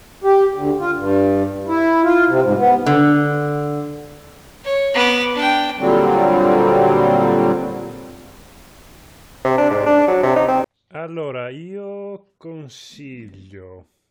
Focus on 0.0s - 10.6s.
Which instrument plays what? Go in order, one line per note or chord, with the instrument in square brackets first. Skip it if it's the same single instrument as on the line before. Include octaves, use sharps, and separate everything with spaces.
[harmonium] G4
D2
F4
G2
E4
F4
C3
G#2
B3
[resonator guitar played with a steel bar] D3
[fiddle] C#5
B3 D6
D4 G5
[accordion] A#2 D3 F#3 G3 C4
[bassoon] C3
D4
G#2
D4
F#3
C3
D#4
C4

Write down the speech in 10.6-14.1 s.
Allora, io consiglio...